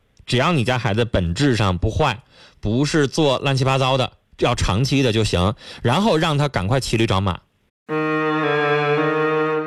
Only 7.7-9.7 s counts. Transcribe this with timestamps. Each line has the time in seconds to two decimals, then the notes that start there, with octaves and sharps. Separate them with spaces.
7.90 D#3
8.43 D3
8.97 D#3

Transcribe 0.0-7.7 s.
只要你家孩子本质上不坏，不是做乱七八糟的，要长期的就行。然后让他赶快骑驴找马，